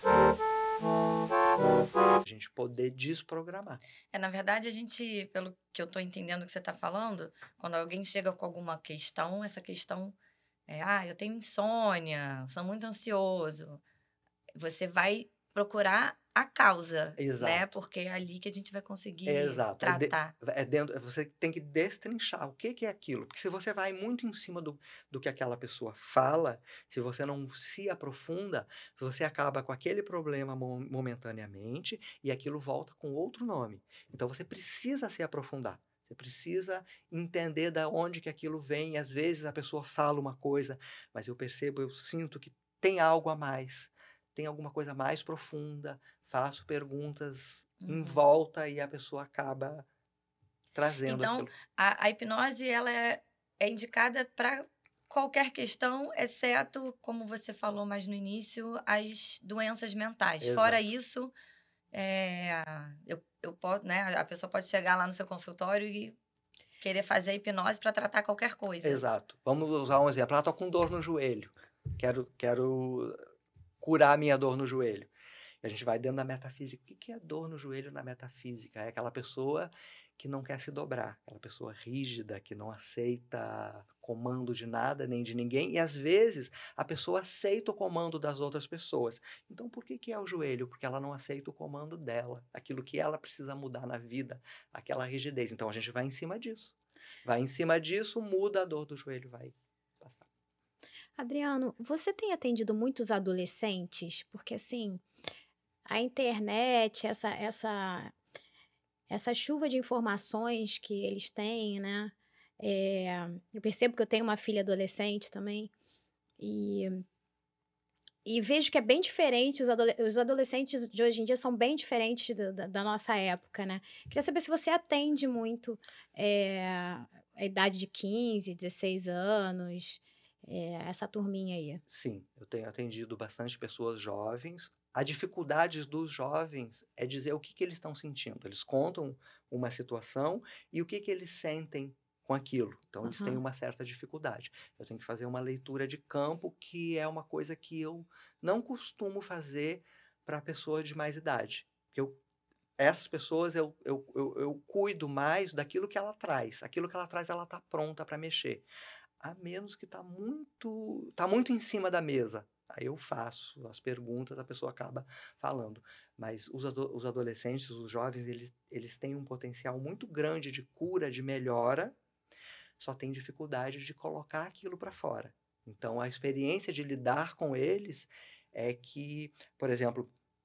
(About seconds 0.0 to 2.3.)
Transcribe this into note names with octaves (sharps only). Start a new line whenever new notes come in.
D#2 G3 A4 A#4 C5
A4
E3 A3
F4 A4 C#5 G5 A5
B2 D#3 G3 B4
G3 F4 F#4 G#4 B4 G#5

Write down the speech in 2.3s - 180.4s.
gente poder desprogramar. É, na verdade, a gente, pelo que eu tô entendendo que você tá falando, quando alguém chega com alguma questão, essa questão é, ah, eu tenho insônia, sou muito ansioso. Você vai procurar a causa, né? Exato. Porque é ali que a gente vai conseguir Exato. É de- tratar. É dentro, você tem que destrinchar o que, que é aquilo. Porque se você vai muito em cima do, do que aquela pessoa fala, se você não se aprofunda, você acaba com aquele problema mo- momentaneamente e aquilo volta com outro nome. Então você precisa se aprofundar. Você precisa entender da onde que aquilo vem. Às vezes a pessoa fala uma coisa, mas eu percebo, eu sinto que tem algo a mais. Tem alguma coisa mais profunda. Faço perguntas em Uhum. volta e a pessoa acaba trazendo Então. A, a hipnose, ela é, é indicada para qualquer questão, exceto, como você falou mais no início, as doenças mentais. Fora Exato. isso, é, eu, eu posso, né, a pessoa pode chegar lá no seu consultório e querer fazer hipnose para tratar qualquer coisa. Exato. Vamos usar um exemplo. Ah, tô com dor no joelho. Quero, quero curar a minha dor no joelho. E a gente vai dentro da metafísica. O que é dor no joelho na metafísica? É aquela pessoa que não quer se dobrar, aquela pessoa rígida, que não aceita comando de nada nem de ninguém. E às vezes a pessoa aceita o comando das outras pessoas. Então por que, que é o joelho? Porque ela não aceita o comando dela, aquilo que ela precisa mudar na vida, aquela rigidez. Então a gente vai em cima disso. Vai em cima disso, muda a dor do joelho, vai. Adriano, você tem atendido muitos adolescentes? Porque assim, a internet, essa essa essa chuva de informações que eles têm, né? É, eu percebo que eu tenho uma filha adolescente também e e vejo que é bem diferente, os, adole- os adolescentes de hoje em dia são bem diferentes do- da, da nossa época, né? Queria saber se você atende muito é, a idade de 15, 16 anos, é, essa turminha aí. Sim, eu tenho atendido bastante pessoas jovens. A dificuldade dos jovens é dizer o que, que eles estão sentindo. Eles contam uma situação e o que, que eles sentem com aquilo. Então, eles têm uma certa dificuldade. Eu tenho que fazer uma leitura de campo, que é uma coisa que eu não costumo fazer para pessoa de mais idade. Porque eu, essas pessoas eu, eu, eu, eu cuido mais daquilo que ela traz. Aquilo que ela traz, ela está pronta para mexer. A menos que está muito, tá muito em cima da mesa. Aí eu faço as perguntas, a pessoa acaba falando. Mas os, ado- os adolescentes, os jovens, eles, eles têm um potencial muito grande de cura, de melhora, só tem dificuldade de colocar aquilo para fora. Então, a experiência de lidar com eles é que, por exemplo,